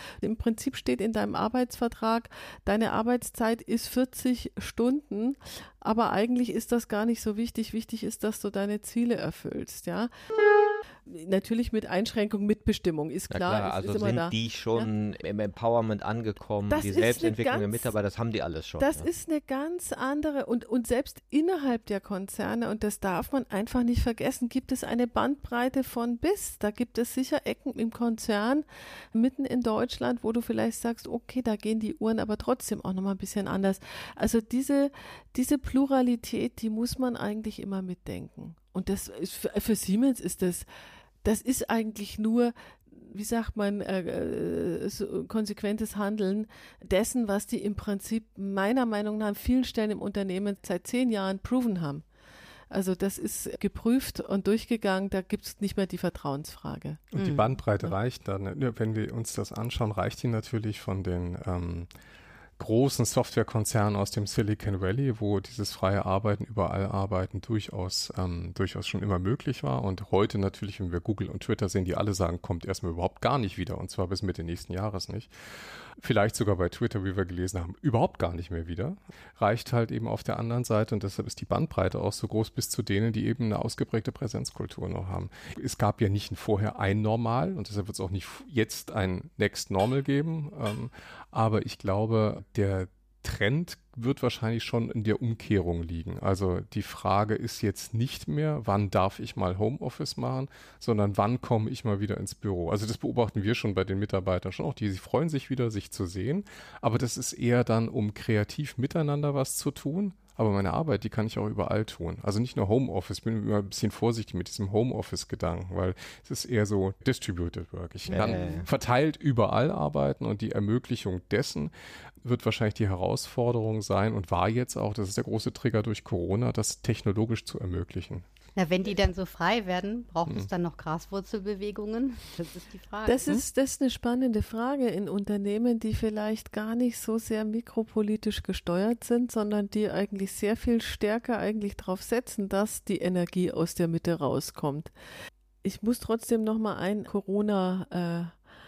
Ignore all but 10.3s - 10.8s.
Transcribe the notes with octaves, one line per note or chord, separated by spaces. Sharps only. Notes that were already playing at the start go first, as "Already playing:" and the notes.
Already playing: A4
G#4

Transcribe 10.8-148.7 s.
Natürlich mit Einschränkung, Mitbestimmung, ist klar. klar also sind da. die schon ja? Im Empowerment angekommen, das die Selbstentwicklung der Mitarbeiter, das haben die alles schon. Das ja. ist eine ganz andere und, und selbst innerhalb der Konzerne, und das darf man einfach nicht vergessen, gibt es eine Bandbreite von bis. Da gibt es sicher Ecken im Konzern, mitten in Deutschland, wo du vielleicht sagst, okay, da gehen die Uhren aber trotzdem auch nochmal ein bisschen anders. Also diese, diese Pluralität, die muss man eigentlich immer mitdenken. Und das ist für, für Siemens ist das, das ist eigentlich nur, wie sagt man, äh, äh, so konsequentes Handeln dessen, was die im Prinzip meiner Meinung nach an vielen Stellen im Unternehmen seit zehn Jahren proven haben. Also das ist geprüft und durchgegangen, da gibt es nicht mehr die Vertrauensfrage. Und die Bandbreite mhm. reicht dann, wenn wir uns das anschauen, reicht die natürlich von den ähm, großen Softwarekonzernen aus dem Silicon Valley, wo dieses freie Arbeiten, überall arbeiten durchaus, ähm, durchaus schon immer möglich war. Und heute natürlich, wenn wir Google und Twitter sehen, die alle sagen, kommt erstmal überhaupt gar nicht wieder. Und zwar bis Mitte nächsten Jahres nicht. Vielleicht sogar bei Twitter, wie wir gelesen haben, überhaupt gar nicht mehr wieder. Reicht halt eben auf der anderen Seite und deshalb ist die Bandbreite auch so groß bis zu denen, die eben eine ausgeprägte Präsenzkultur noch haben. Es gab ja nicht vorher ein Normal und deshalb wird es auch nicht jetzt ein Next Normal geben. Ähm, aber ich glaube, der Trend wird wahrscheinlich schon in der Umkehrung liegen. Also die Frage ist jetzt nicht mehr, wann darf ich mal Homeoffice machen, sondern wann komme ich mal wieder ins Büro. Also das beobachten wir schon bei den Mitarbeitern schon auch. Die freuen sich wieder, sich zu sehen. Aber das ist eher dann, um kreativ miteinander was zu tun aber meine Arbeit, die kann ich auch überall tun. Also nicht nur Homeoffice. Ich bin immer ein bisschen vorsichtig mit diesem Homeoffice-Gedanken, weil es ist eher so Distributed Work. Ich kann äh. verteilt überall arbeiten und die Ermöglichung dessen wird wahrscheinlich die Herausforderung sein und war jetzt auch, das ist der große Trigger durch Corona, das technologisch zu ermöglichen. Na, wenn die dann so frei werden, braucht hm. es dann noch Graswurzelbewegungen? Das ist die Frage. Das hm? ist, das ist eine spannende Frage in Unternehmen, die vielleicht gar nicht so sehr mikropolitisch gesteuert sind, sondern die eigentlich sehr viel stärker eigentlich darauf setzen, dass die Energie aus der Mitte rauskommt. Ich muss trotzdem noch mal ein Corona äh,